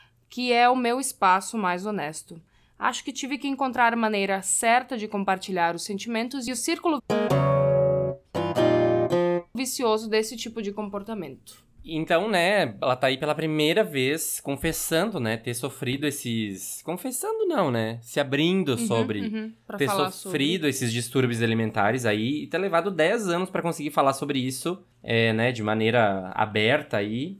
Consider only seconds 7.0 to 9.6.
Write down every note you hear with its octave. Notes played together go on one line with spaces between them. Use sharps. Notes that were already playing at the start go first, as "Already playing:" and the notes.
G#3 A#3
E2 C#3 F#3 C#4
G2 E3 F4
F2 A#2 G3 D#4 F4
F3 F4